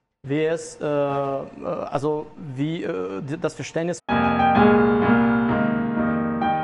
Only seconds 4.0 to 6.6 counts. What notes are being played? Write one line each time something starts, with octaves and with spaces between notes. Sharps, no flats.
F2 C3 G3 A#3 G#5
G#5
G5
C2 A#2 G#3 G#5
C2 A#2 G3 A#3
C#2 C3 D#3 A#3
F2 D#3 G3 A#3
D#3 G3 G5